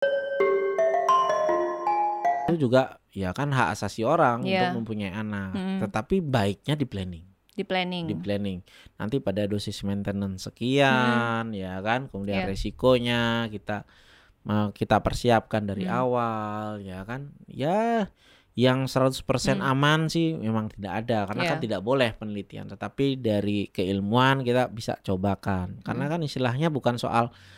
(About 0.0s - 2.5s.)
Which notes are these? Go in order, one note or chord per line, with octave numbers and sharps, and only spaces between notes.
C#5
G4
E5
F5
C6
D#5
F4
G#5
F5